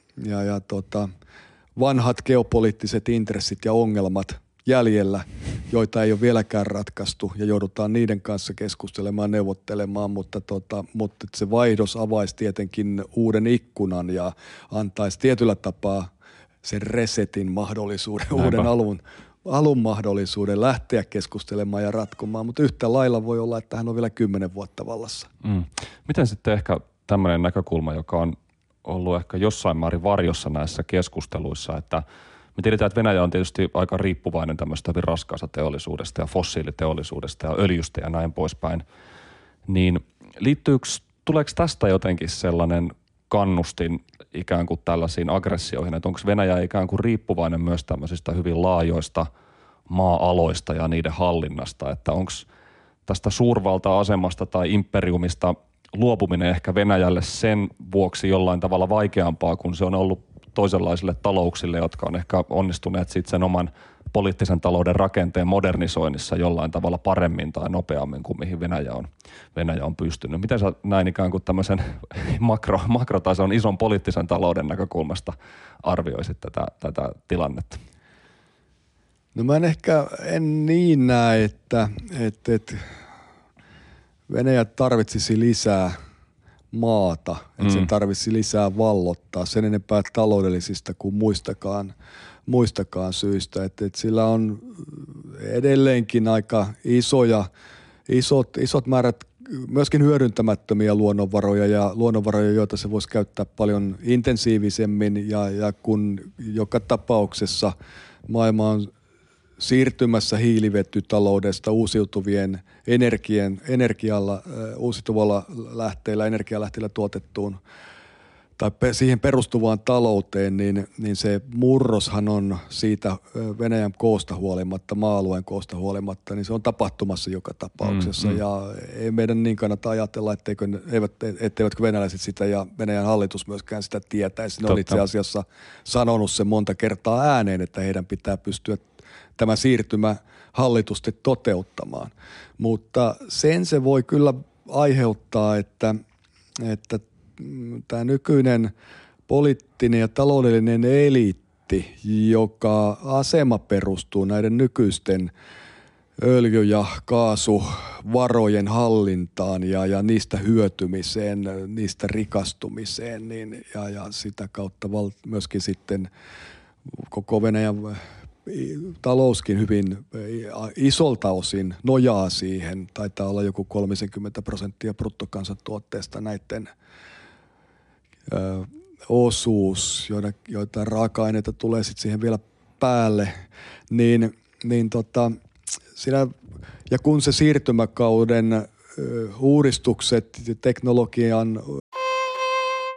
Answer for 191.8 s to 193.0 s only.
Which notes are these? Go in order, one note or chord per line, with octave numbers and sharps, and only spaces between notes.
C5
C5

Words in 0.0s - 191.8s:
ja, ja tota, vanhat geopoliittiset intressit ja ongelmat jäljellä, joita ei ole vieläkään ratkaistu ja joudutaan niiden kanssa keskustelemaan, neuvottelemaan, mutta, tota, mutta se vaihdos avaisi tietenkin uuden ikkunan ja antaisi tietyllä tapaa sen resetin mahdollisuuden, Näinpä. uuden alun, alun mahdollisuuden lähteä keskustelemaan ja ratkomaan, mutta yhtä lailla voi olla, että hän on vielä kymmenen vuotta vallassa. Mm. Miten sitten ehkä tämmöinen näkökulma, joka on ollut ehkä jossain määrin varjossa näissä keskusteluissa, että me tiedetään, että Venäjä on tietysti aika riippuvainen tämmöistä hyvin raskaasta teollisuudesta ja fossiiliteollisuudesta ja öljystä ja näin poispäin. niin liittyykö, tuleeko tästä jotenkin sellainen kannustin ikään kuin tällaisiin aggressioihin, että onko Venäjä ikään kuin riippuvainen myös tämmöisistä hyvin laajoista maa-aloista ja niiden hallinnasta, että onko tästä suurvalta-asemasta tai imperiumista luopuminen ehkä Venäjälle sen vuoksi jollain tavalla vaikeampaa, kun se on ollut toisenlaisille talouksille, jotka on ehkä onnistuneet sitten sen oman poliittisen talouden rakenteen modernisoinnissa jollain tavalla paremmin tai nopeammin kuin mihin Venäjä on, Venäjä on pystynyt. Miten sä näin ikään kuin tämmöisen makro, makrotason ison poliittisen talouden näkökulmasta arvioisit tätä, tätä tilannetta? No mä en ehkä en niin näe, että, että, että Venäjä tarvitsisi lisää maata, että mm. sen tarvitsisi lisää vallottaa sen enempää taloudellisista kuin muistakaan, muistakaan syistä. Että, että sillä on edelleenkin aika isoja, isot, isot määrät myöskin hyödyntämättömiä luonnonvaroja ja luonnonvaroja, joita se voisi käyttää paljon intensiivisemmin ja, ja kun joka tapauksessa maailma on siirtymässä hiilivetytaloudesta uusiutuvien energian, energialla, uusiutuvalla lähteillä, energialähteillä tuotettuun tai siihen perustuvaan talouteen, niin, niin se murroshan on siitä Venäjän koosta huolimatta, maa-alueen koosta huolimatta, niin se on tapahtumassa joka tapauksessa. Mm, mm. Ja ei meidän niin kannata ajatella, etteikö, eivät, etteivätkö venäläiset sitä ja Venäjän hallitus myöskään sitä tietäisi. Ne on itse asiassa sanonut sen monta kertaa ääneen, että heidän pitää pystyä tämä siirtymä hallitusti toteuttamaan. Mutta sen se voi kyllä aiheuttaa, että, että tämä nykyinen poliittinen ja taloudellinen eliitti, joka asema perustuu näiden nykyisten öljy- ja kaasuvarojen hallintaan ja, ja niistä hyötymiseen, niistä rikastumiseen niin, ja, ja sitä kautta val, myöskin sitten koko Venäjän talouskin hyvin isolta osin nojaa siihen. Taitaa olla joku 30 prosenttia bruttokansantuotteesta näiden ö, osuus, joita, joita raaka-aineita tulee sitten siihen vielä päälle, niin, niin tota, siinä, ja kun se siirtymäkauden uudistukset, teknologian,